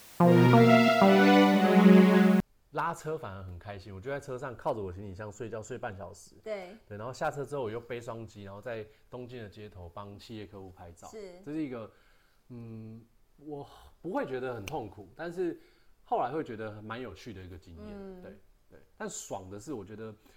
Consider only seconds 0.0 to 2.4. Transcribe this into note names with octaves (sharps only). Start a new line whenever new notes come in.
B2 F3 A#4
A#3 E5 F5
G3 D4 B4 F#5
F#3 G#3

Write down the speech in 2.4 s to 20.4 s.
拉车反而很开心，我就在车上靠着我行李箱睡觉，睡半小时。对对，然后下车之后我又背双机，然后在东京的街头帮企业客户拍照。是，这是一个，嗯，我不会觉得很痛苦，但是后来会觉得蛮有趣的一个经验。嗯、对对，但爽的是，我觉得